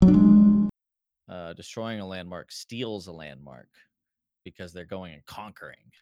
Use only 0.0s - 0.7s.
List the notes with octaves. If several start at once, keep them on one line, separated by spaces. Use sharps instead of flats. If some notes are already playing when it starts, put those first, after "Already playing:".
F#3
D4
G#3